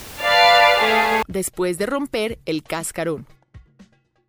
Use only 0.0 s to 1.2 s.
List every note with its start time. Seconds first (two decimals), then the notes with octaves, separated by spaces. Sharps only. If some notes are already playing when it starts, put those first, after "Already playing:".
0.20 B4 D5 F5 A5
0.81 A3 G#4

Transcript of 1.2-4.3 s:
después de romper el cascarón.